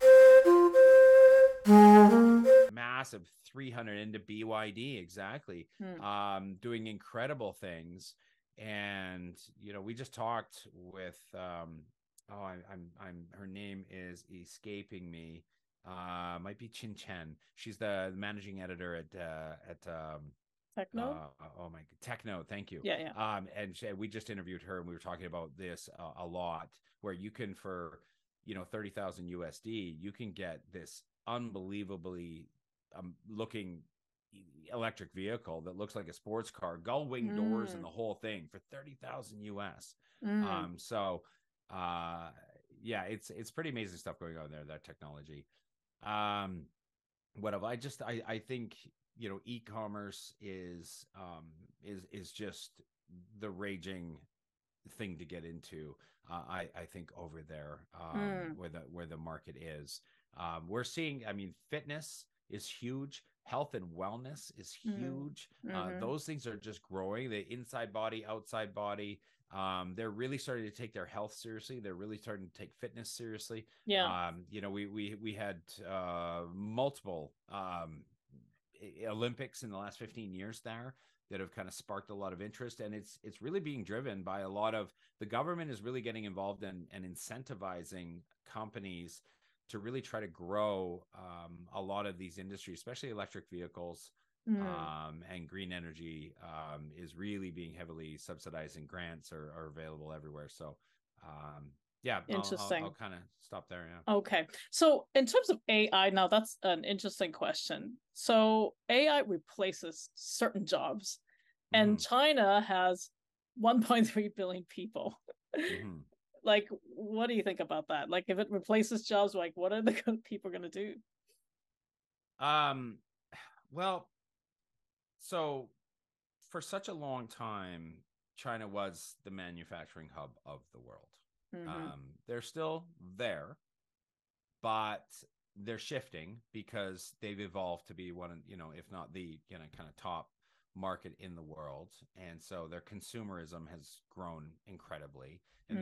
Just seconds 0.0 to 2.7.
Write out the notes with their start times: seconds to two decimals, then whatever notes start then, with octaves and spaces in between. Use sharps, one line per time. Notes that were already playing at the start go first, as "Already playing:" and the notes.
0.01 C5
0.45 F4
0.73 C5
1.66 G#3
2.10 A#3
2.45 C5